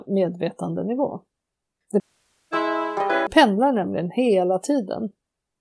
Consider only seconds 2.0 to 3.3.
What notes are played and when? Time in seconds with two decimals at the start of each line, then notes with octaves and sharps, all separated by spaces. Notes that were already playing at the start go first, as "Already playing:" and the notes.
2.53 G#3 E4 E6
2.97 G3 D#5
3.10 C#4 E4 B4